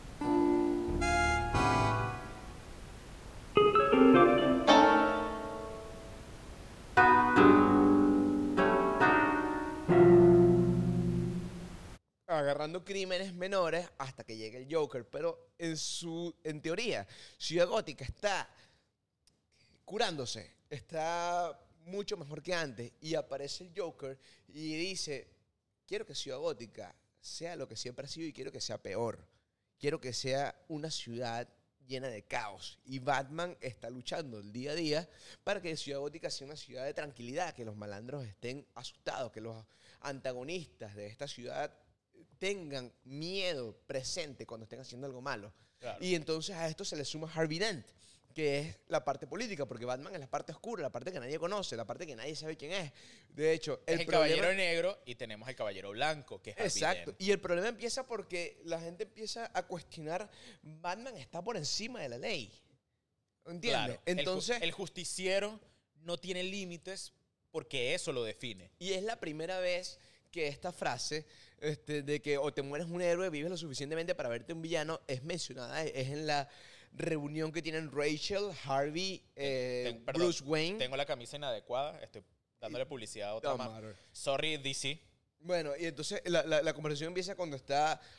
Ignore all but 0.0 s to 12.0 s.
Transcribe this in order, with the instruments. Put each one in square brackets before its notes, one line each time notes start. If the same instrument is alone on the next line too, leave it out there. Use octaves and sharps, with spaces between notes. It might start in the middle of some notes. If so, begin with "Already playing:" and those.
[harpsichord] A#1 B5 [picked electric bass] D4
[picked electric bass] D1
[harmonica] F5 G#5
[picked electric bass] G#1 A2 C3 [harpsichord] D2 F#5 [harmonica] C#4 G4 B4
[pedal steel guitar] G#4
C#5 E6
C4 G4 A4 A#4
D3 F4 C5 F5 D6
D5
C4 E4 D5
[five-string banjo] A3 C#4 D#4 A4 A#4
[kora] B3 D#4 F#4 B4
G2 F#3 G#3
G3 A3 C#4 C#5
D4 D#4 F#4 A#4
[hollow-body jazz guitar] B1 F3 F#3 F4 F#4 E5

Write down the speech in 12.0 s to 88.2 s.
agarrando crímenes menores hasta que llegue el Joker. Pero en su, en teoría, Ciudad Gótica está curándose, está mucho mejor que antes y aparece el Joker y dice, quiero que Ciudad Gótica sea lo que siempre ha sido y quiero que sea peor. Quiero que sea una ciudad llena de caos. Y Batman está luchando el día a día para que Ciudad Gótica sea una ciudad de tranquilidad, que los malandros estén asustados, que los antagonistas de esta ciudad tengan miedo presente cuando estén haciendo algo malo. Claro. Y entonces a esto se le suma Harvey Dent, que es la parte política, porque Batman es la parte oscura, la parte que nadie conoce, la parte que nadie sabe quién es. De hecho, Es el, el, problema- caballero negro y tenemos al caballero blanco, que es Harvey Exacto. Dent. Y el problema empieza porque la gente empieza a cuestionar, Batman está por encima de la ley. ¿Entiendes? Claro, el Entonces, el, justiciero no tiene límites porque eso lo define. y es la primera vez que esta frase este, de que o te mueres un héroe, vives lo suficientemente para verte un villano, es mencionada, es en la reunión que tienen Rachel, Harvey, eh, Ten- perdón, Bruce Wayne. Tengo la camisa inadecuada, estoy dándole publicidad a otra más. matter. Sorry, DC. Bueno, y entonces la, la- la conversación empieza cuando está